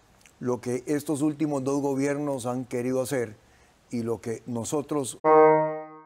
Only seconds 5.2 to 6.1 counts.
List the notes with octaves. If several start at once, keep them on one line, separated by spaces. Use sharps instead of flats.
D#3